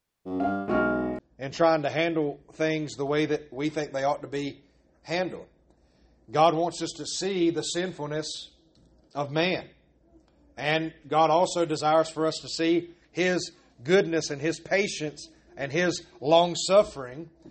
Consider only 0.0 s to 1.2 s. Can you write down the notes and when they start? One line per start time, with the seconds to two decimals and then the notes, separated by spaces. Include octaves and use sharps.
0.26 F#2
0.40 G2 F5
0.68 B1 G#3 F#4 F6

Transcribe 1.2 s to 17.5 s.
in trying to handle things the way that we think they ought to be handled. God wants us to see the sinfulness of man. And God also desires for us to see His goodness and His patience and His long suffering.